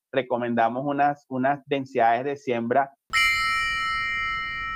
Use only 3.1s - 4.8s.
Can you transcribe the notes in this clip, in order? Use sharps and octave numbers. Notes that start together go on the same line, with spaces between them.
E6 A#6 C7 D7 F#7